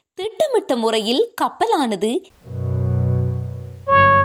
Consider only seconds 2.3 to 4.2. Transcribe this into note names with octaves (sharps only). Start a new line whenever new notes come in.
F#2 B2
G1 F#2 C#5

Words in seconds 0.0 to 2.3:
திட்டமிட்ட முறையில் கப்பலானது